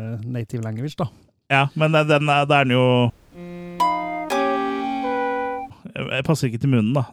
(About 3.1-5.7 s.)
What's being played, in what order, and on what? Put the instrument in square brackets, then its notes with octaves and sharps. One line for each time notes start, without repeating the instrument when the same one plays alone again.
[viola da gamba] F3
[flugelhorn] D#4 [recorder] F5 [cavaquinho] B5
[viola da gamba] A#3 C#4 [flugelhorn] G4 [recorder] C#5 [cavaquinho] G#5 D6
[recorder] G5
[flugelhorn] B4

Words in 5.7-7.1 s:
Jeg passer ikke til munnen, da.